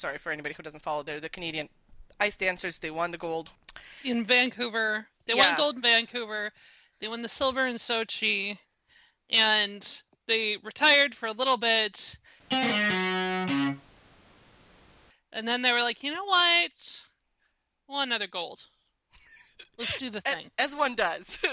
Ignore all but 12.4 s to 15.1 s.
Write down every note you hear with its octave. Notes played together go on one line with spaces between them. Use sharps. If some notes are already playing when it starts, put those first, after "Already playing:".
C4
A#3
G#3
F#3
C#3